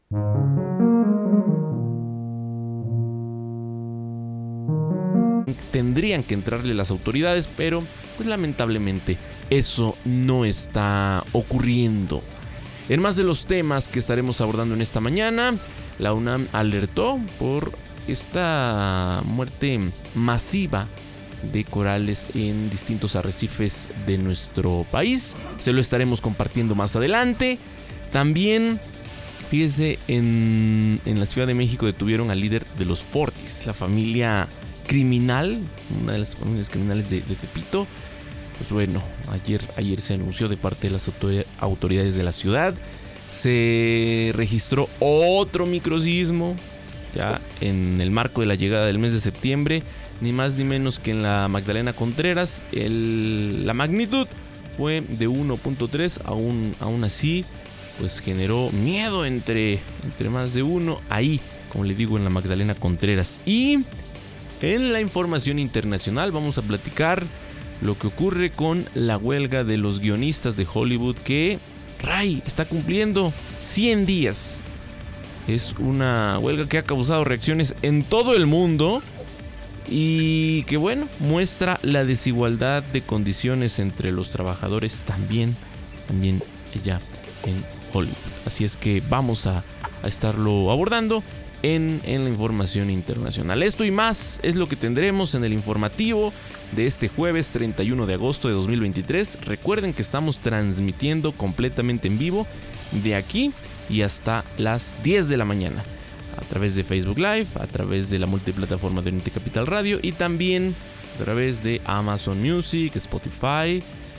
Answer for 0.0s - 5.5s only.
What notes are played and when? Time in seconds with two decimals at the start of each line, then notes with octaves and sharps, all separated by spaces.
0.11 G#2
0.35 C#3
0.57 F#3
0.80 A#3
1.03 G#3
1.25 F#3
1.33 G#3
1.40 F#3
1.48 D#3
1.72 A#2
2.82 G#2
2.85 A#2
4.68 D#3
4.91 F#3
5.15 A#3